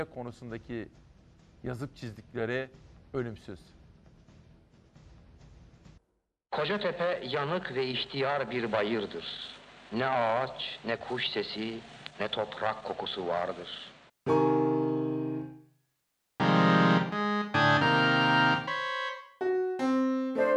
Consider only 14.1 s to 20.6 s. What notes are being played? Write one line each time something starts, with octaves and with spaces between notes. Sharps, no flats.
C3 D#3 A#4 G#5 C#6
C3 D#3 F3 G3 G#3
G#3
A2 D3 D4 G5 G#5 D#6
C3 D#3 A#3 G5 F6
C5 C#5 B5
F#4
C4
A3 D4 C5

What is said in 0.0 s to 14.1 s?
konusundaki yazıp çizdikleri ölümsüz. Kocatepe yanık ve ihtiyar bir bayırdır. Ne ağaç, ne kuş sesi, ne toprak kokusu vardır.